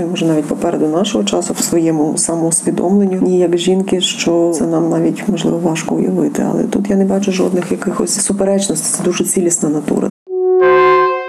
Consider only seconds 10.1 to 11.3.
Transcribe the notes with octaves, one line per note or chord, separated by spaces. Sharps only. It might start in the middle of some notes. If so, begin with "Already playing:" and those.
F#4
C5